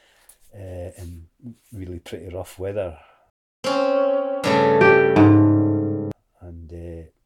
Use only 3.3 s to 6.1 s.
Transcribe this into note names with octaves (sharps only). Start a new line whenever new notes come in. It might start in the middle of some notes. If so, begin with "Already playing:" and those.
C4 C#4
G2 C#3 A3
G4
G#2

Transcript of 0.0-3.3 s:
uh, in really pretty rough weather,